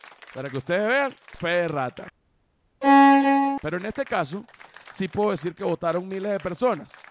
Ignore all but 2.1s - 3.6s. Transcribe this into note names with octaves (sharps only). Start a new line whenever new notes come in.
C#4
C#4